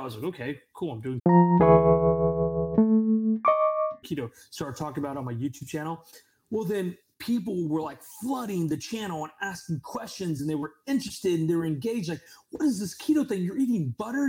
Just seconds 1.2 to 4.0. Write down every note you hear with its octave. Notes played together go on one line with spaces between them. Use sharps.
F3 A#5
D2 E3 G#4 B4 E5 C#6
A3
D#5 C#6 D6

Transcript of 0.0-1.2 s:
was like, okay, cool, I'm doing